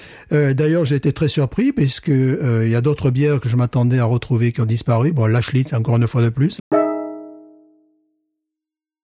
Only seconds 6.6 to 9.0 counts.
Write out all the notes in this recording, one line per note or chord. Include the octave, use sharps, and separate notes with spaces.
D#4 G#4 D#5 E5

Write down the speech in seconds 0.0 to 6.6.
Euh, D'ailleurs, j'ai été très surpris puisque euh, il y a d'autres bières que je m'attendais à retrouver qui ont disparu. Bon, l'Ashlit, c'est encore une fois de plus.